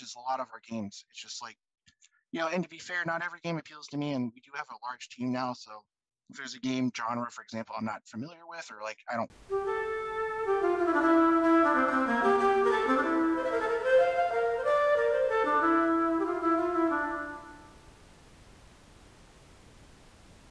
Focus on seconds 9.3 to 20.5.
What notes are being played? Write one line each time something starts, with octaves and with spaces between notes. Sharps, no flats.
G4
A4
G4
F4
F4
E4
D4
E4
E4
D4
C4
D4
C4
A#3
G4
G4
A#4
A4
C4
D4
E4
C5
E5
A#4
A4
A#4
A#4
C5
F5
F5
A#4
C5
D5
A#4
C5
A4
D4
E4
G4
F4
E4
F4
E4
D4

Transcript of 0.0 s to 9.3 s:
is a lot of our games. It's just like, you know, and to be fair, not every game appeals to me, and we do have a large team now. So if there's a game genre, for example, I'm not familiar with, or like I don't